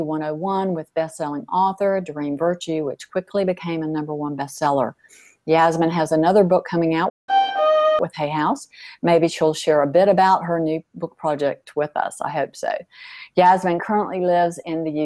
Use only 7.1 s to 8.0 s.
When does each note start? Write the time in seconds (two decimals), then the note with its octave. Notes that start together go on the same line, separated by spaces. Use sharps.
7.30 G5
7.58 D#5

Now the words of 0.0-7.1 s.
101 with best-selling author Doreen Virtue, which quickly became a number one bestseller. Yasmin has another book coming out